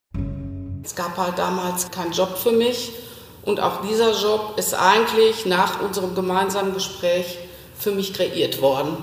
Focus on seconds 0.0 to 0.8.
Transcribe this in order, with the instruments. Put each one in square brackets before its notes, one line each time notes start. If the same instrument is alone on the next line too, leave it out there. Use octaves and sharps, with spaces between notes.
[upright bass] F#2 C#3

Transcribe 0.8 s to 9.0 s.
Es gab halt damals keinen Job für mich und auch dieser Job ist eigentlich nach unserem gemeinsamen Gespräch für mich kreiert worden.